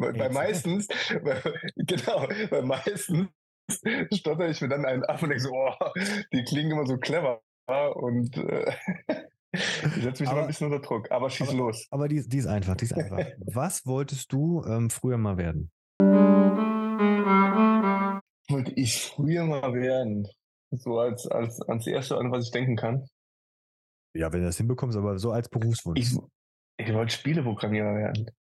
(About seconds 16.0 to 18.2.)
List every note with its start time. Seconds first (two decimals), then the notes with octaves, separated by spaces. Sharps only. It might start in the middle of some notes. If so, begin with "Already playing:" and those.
Already playing: G3 D4
16.13 G#3
16.56 A3
16.98 G#3
17.26 G3
17.54 A3
17.83 G3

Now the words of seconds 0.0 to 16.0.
Weil, weil meistens, weil, genau, weil meistens stotter ich mir dann einen ab und denke so, oh, die klingen immer so clever und äh, ich setze mich aber, immer ein bisschen unter Druck, aber schieß aber, los. Aber die, die ist einfach, die ist einfach. was wolltest du ähm, früher mal werden?